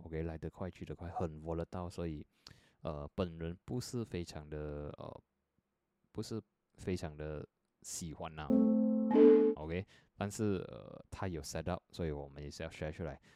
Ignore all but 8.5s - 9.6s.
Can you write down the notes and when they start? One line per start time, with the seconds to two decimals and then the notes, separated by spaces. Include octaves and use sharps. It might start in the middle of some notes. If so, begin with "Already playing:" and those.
Already playing: A3 C4
9.11 B3 D4 A4